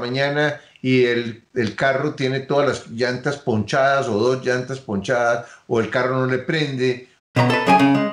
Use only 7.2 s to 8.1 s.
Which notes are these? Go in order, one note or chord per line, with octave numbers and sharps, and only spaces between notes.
B2 B3 C5 A#5
A4 B4
F#2 F#3 G#4 G5 G#5
C#3
G#3